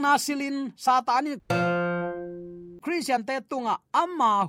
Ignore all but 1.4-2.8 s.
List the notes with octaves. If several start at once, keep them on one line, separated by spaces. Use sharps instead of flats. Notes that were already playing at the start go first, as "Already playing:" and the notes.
F3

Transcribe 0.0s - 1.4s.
na silin satani